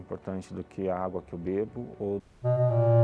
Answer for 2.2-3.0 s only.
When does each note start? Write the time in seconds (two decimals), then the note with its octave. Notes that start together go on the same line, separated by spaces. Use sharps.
2.44 B2
2.58 B2
2.70 A#2